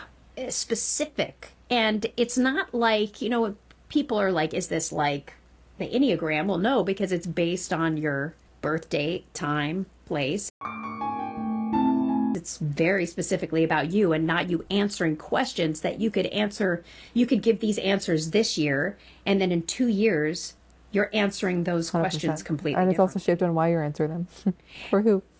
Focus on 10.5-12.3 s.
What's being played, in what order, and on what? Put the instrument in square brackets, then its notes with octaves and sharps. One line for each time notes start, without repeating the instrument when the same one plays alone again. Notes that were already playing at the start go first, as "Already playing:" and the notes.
[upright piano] C#6
[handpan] A3 [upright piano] D6
[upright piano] C#6
[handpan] C4 E4 [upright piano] G#5
[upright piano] G5
[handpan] A3
[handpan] C4 E4 [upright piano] A5
[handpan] A3 [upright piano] G#5